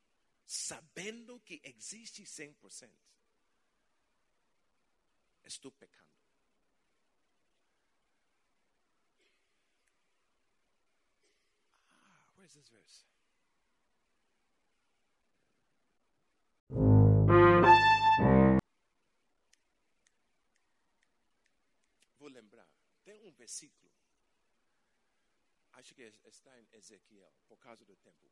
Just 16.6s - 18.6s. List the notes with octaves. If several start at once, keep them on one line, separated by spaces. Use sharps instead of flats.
G#1
F3
A5
C2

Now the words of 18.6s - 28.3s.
Vou lembrar. Tem um versículo. Acho que está em Ezequiel, por causa do tempo.